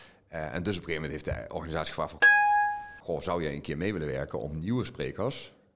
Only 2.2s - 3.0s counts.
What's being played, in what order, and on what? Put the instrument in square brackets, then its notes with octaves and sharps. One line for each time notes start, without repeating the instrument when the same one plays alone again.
[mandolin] G#5